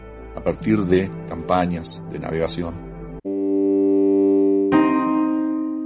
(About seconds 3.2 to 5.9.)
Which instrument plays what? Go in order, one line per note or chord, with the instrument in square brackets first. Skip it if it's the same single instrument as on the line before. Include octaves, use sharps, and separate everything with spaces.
[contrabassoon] G2
[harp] C4 D#4